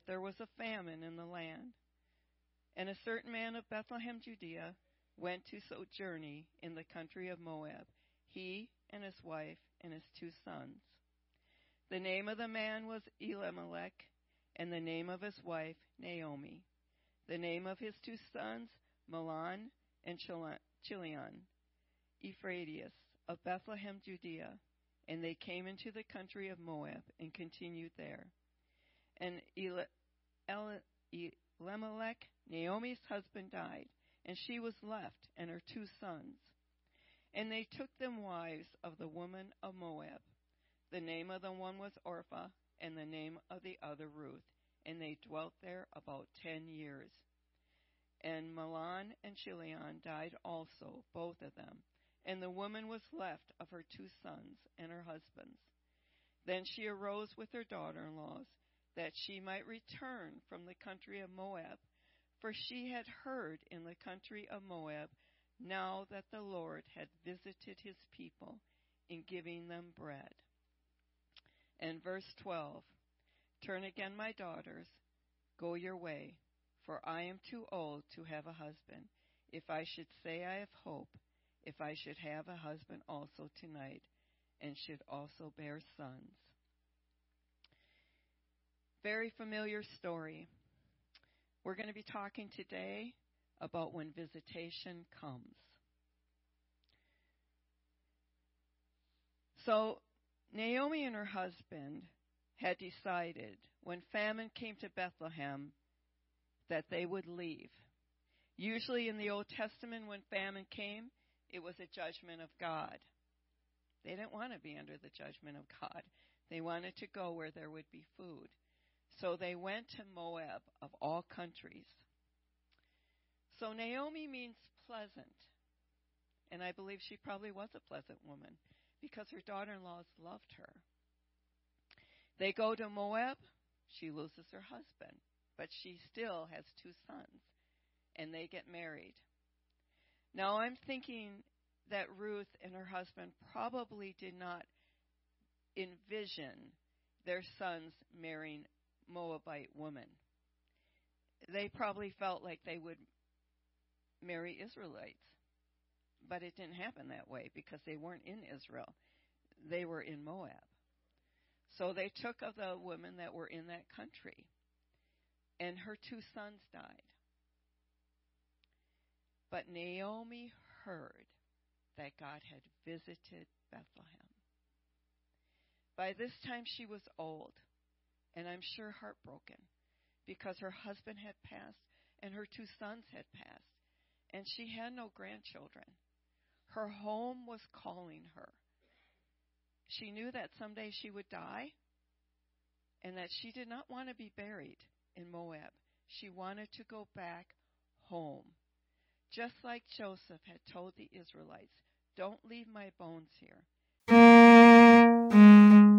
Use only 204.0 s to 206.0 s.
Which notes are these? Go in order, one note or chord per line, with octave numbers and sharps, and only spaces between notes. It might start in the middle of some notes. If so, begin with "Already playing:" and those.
A#3
G#3